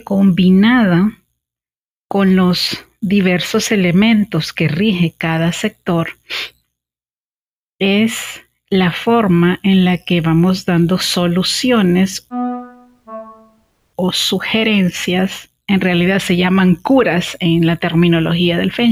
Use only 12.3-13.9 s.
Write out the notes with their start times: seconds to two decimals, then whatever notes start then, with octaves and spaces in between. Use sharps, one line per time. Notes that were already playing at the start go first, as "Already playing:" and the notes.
Already playing: B3
13.07 A3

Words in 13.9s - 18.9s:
o sugerencias, en realidad se llaman curas en la terminología del Feng